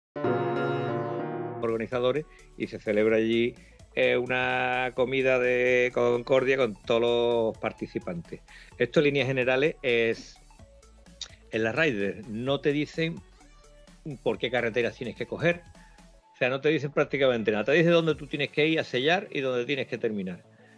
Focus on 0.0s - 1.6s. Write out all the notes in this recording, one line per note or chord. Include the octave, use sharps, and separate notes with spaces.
D3
A#2 C#3 F#3 B3
C#3
D3
D#3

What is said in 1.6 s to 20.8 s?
organizadores y se celebra allí una comida de concordia con todos los participantes. Esto en líneas generales es en la Rider, no te dicen por qué carreteras tienes que coger, o sea, no te dicen prácticamente nada, te dicen dónde tú tienes que ir a sellar y dónde tienes que terminar